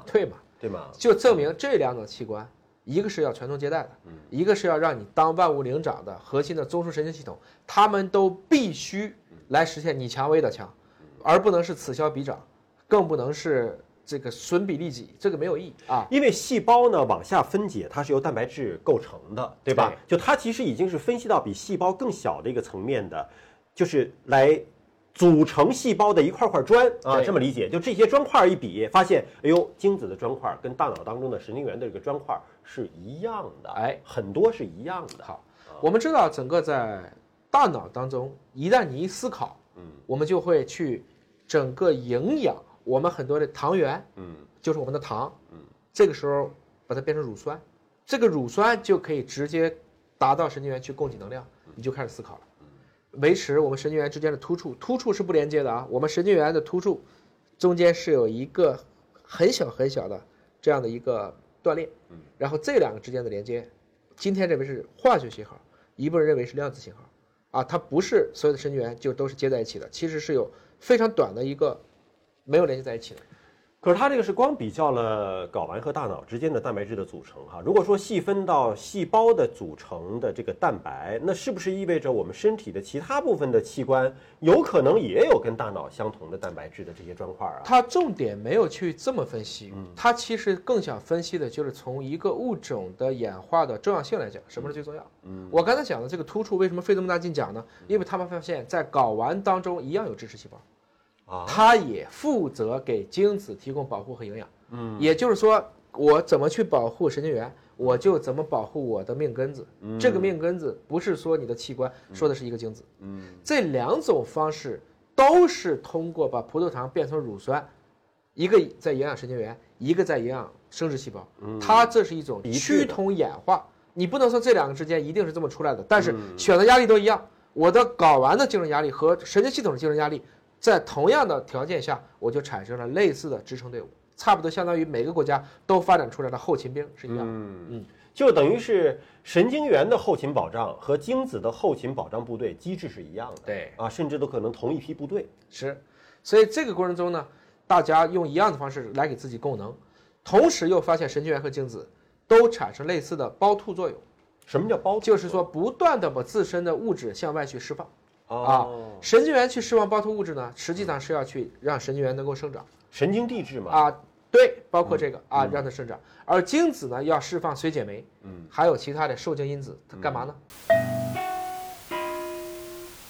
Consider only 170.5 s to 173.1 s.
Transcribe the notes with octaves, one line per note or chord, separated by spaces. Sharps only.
G2 B2 E5
F#4 F5 F#5
F4 D#5 B5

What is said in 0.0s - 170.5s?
对嘛。对嘛？就证明这两种器官，一个是要传宗接代的，一个是要让你当万物灵长的核心的中枢神经系统，他们都必须来实现你强我的强，而不能是此消彼长，更不能是这个损彼利己，这个没有意义啊。因为细胞呢往下分解，它是由蛋白质构成的，对吧？就它其实已经是分析到比细胞更小的一个层面的，就是来。组成细胞的一块块砖啊，这么理解，就这些砖块一比，发现，哎呦，精子的砖块跟大脑当中的神经元的这个砖块是一样的，哎，很多是一样的。好，我们知道，整个在大脑当中，一旦你一思考，嗯，我们就会去整个营养我们很多的糖原，嗯，就是我们的糖，嗯，这个时候把它变成乳酸，这个乳酸就可以直接达到神经元去供给能量，你就开始思考了。维持我们神经元之间的突触，突触是不连接的啊。我们神经元的突触中间是有一个很小很小的这样的一个断裂，嗯，然后这两个之间的连接，今天认为是化学信号，一部分认为是量子信号，啊，它不是所有的神经元就都是接在一起的，其实是有非常短的一个没有连接在一起的。可是它这个是光比较了睾丸和大脑之间的蛋白质的组成哈。如果说细分到细胞的组成的这个蛋白，那是不是意味着我们身体的其他部分的器官有可能也有跟大脑相同的蛋白质的这些砖块啊？它重点没有去这么分析，它其实更想分析的就是从一个物种的演化的重要性来讲，什么是最重要？嗯，我刚才讲的这个突触为什么费这么大劲讲呢？因为他们发现，在睾丸当中一样有支持细胞。啊，它也负责给精子提供保护和营养。嗯，也就是说，我怎么去保护神经元，我就怎么保护我的命根子。嗯这个命根子不是说你的器官，说的是一个精子。嗯，这两种方式都是通过把葡萄糖变成乳酸，一个在营养神经元，一个在营养生殖细胞。嗯，它这是一种趋同演化。你不能说这两个之间一定是这么出来的，但是选择压力都一样。我的睾丸的竞争压力和神经系统的精神压力。在同样的条件下，我就产生了类似的支撑队伍，差不多相当于每个国家都发展出来的后勤兵是一样。嗯嗯，就等于是神经元的后勤保障和精子的后勤保障部队机制是一样的。对啊，甚至都可能同一批部队。是，所以这个过程中呢，大家用一样的方式来给自己供能，同时又发现神经元和精子都产生类似的包吐作用。什么叫包？就是说不断的把自身的物质向外去释放。啊，神经元去释放胞突物质呢，实际上是要去让神经元能够生长，神经递质嘛。啊，对，包括这个啊，让它生长。而精子呢，要释放水解酶，嗯，还有其他的受精因子，它干嘛呢？